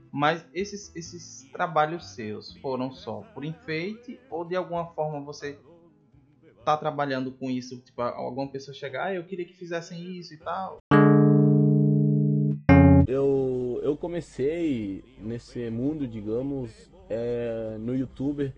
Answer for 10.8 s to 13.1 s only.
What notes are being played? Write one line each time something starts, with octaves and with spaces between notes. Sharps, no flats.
D3 G#3
F2 C#3 C#4